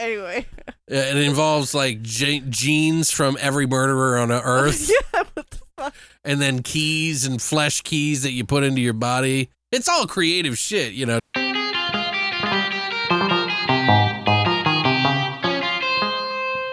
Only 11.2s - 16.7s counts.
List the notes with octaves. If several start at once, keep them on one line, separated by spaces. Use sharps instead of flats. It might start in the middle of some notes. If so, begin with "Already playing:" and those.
C4 G4
G#4
F4
G#3 F4
G4
F4
G#3 F4
G3 G4
G4
A#4
F3 C5
G3
F3 A#4
G#4
C3 G4
G#2
G#2 G#4
F3 A#4
D#3 G#4
C3 G4
C#3
F3 C#4
F4
C5
G#3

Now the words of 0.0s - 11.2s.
Anyway, Yeah, It involves like ge- genes from every murderer on Earth, yeah, what the fuck? and then keys and flesh keys that you put into your body. It's all creative shit, you know.